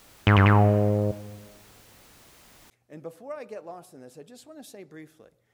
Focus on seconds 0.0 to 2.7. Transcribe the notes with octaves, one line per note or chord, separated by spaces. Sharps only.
G#2
G2
G#2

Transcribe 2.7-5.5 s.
And before I get lost in this, I just want to say briefly